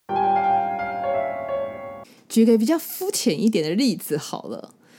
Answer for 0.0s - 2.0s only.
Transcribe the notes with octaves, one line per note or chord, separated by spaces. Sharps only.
A#2 G3 G5
G#5
G5
F5
G5
F5
C#5
E5
C#5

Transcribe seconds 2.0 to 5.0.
举个比较肤浅一点的例子好了。